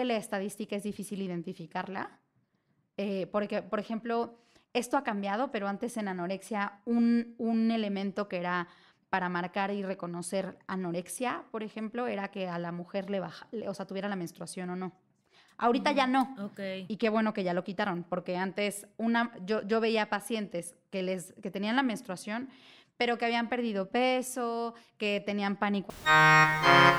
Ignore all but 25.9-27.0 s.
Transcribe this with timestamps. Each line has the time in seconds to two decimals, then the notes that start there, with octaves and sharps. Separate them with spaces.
26.05 D#3 D#4 A#6
26.62 C#3 F3 C6 G6